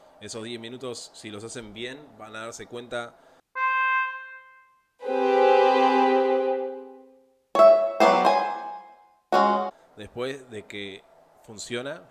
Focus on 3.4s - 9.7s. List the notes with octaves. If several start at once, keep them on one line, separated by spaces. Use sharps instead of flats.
C5
C4 G4 G#4 B4 C5
C#5 E5
F#3 A3 B3 G4 C5
C5 G#5
G#3 C#4 F#4